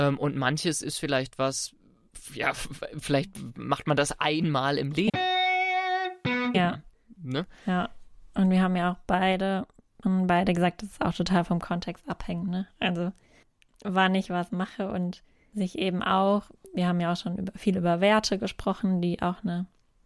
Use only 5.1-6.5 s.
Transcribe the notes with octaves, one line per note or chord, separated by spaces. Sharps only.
F#4
B3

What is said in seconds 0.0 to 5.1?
Ähm, und manches ist vielleicht was, ja, vielleicht macht man das einmal im Leben.